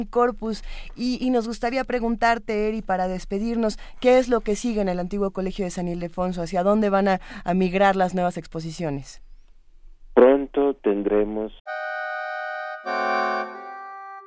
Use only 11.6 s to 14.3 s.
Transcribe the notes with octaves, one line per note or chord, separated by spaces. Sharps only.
D#5 F#5 G5
A3 C4 F#4 C#5 G5 D6
G4